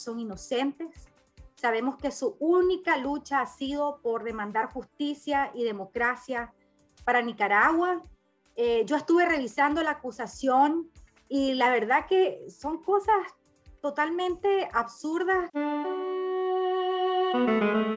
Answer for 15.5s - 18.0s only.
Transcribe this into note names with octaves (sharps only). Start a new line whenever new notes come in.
D4
F#4
B3
A3
G#3
A3